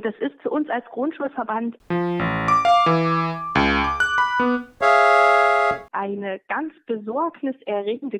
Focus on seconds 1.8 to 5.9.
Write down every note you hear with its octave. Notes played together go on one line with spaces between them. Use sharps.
F3
A1
D6
F5
E3
C#2
D6
F#6
B5
B3
G#4 C#5 E5 F5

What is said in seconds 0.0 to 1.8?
das ist für uns als Grundschulverband